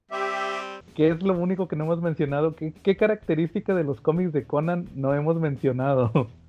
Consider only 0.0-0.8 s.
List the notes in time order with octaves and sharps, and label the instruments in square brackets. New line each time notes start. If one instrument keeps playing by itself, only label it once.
[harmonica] G3 C4 [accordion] G4 E5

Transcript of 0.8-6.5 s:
¿Qué es lo único que no hemos mencionado? ¿Qué, qué característica de los cómics de Conan no hemos mencionado?